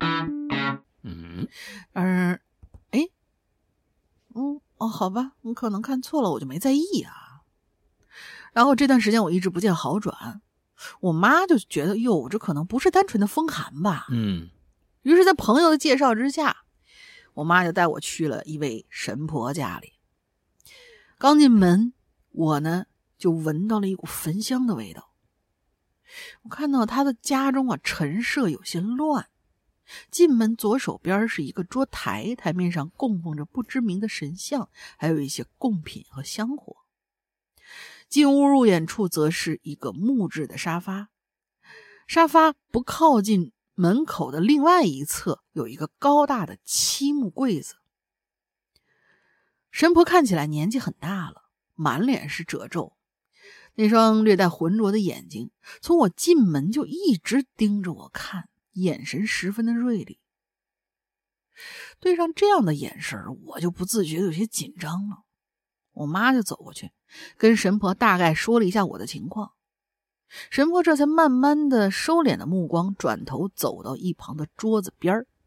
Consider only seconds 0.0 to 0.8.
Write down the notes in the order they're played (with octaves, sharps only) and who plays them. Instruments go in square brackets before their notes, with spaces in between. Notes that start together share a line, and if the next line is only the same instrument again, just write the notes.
[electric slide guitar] E3 [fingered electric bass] D4
[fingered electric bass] D4
[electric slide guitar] C#3 [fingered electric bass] A3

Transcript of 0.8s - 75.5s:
嗯，嗯，哎，嗯，哦，好吧，你可能看错了，我就没在意啊。然后这段时间我一直不见好转，我妈就觉得哟，这可能不是单纯的风寒吧。嗯，于是，在朋友的介绍之下，我妈就带我去了一位神婆家里。刚进门，我呢就闻到了一股焚香的味道。我看到她的家中啊，陈设有些乱。进门左手边是一个桌台，台面上供奉着不知名的神像，还有一些贡品和香火。进屋入眼处，则是一个木质的沙发。沙发不靠近门口的另外一侧，有一个高大的漆木柜子。神婆看起来年纪很大了，满脸是褶皱，那双略带浑浊的眼睛，从我进门就一直盯着我看，眼神十分的锐利。对上这样的眼神，我就不自觉有些紧张了。我妈就走过去，跟神婆大概说了一下我的情况。神婆这才慢慢的收敛了目光，转头走到一旁的桌子边